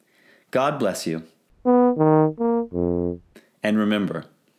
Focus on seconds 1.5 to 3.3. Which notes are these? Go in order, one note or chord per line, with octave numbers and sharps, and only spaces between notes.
B3
D#3
A#3
F2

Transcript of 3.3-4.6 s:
and remember